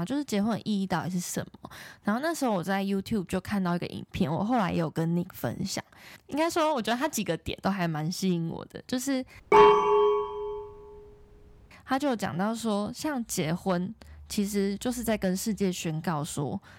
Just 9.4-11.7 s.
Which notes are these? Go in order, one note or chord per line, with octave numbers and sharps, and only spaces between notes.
G#4 A5 B5 C#6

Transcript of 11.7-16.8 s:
他就讲到说，像结婚其实就是在跟世界宣告说。